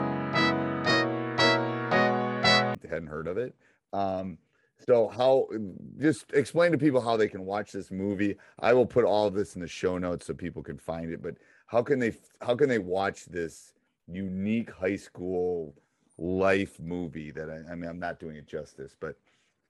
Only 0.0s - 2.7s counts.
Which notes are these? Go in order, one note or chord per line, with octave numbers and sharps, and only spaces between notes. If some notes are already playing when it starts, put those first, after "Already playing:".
Already playing: F#2 C#3 G#3 B3 E4
F#2 C#3 G#3 B3 E4 E5
B2 A#3 E4 A#4 C#5 D#5
B2 A#3 E4 A#4 C#5 E5
B2 G#3 B3 F#4 C#5 D#5
B2 G#3 B3 F#4 C#5 E5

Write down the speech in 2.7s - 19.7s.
Mm-hmm. Hadn't heard of it. Um, so how just explain to people how they can watch this movie. I will put all of this in the show notes so people can find it, but how can they how can they watch this unique high school life movie that I, I mean I'm not doing it justice, but